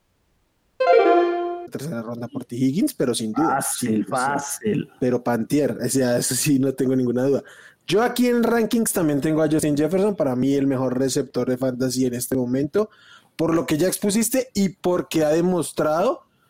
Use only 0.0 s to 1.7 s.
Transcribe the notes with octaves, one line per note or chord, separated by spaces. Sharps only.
C5
F5
A#4
G4
F4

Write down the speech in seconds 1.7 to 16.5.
tercera ronda por T. Higgins, pero sin duda. Fácil, fácil. pero Pantier, o sea, eso sí, no tengo ninguna duda. Yo aquí en rankings también tengo a Justin Jefferson, para mí el mejor receptor de fantasy en este momento, por lo que ya expusiste y porque ha demostrado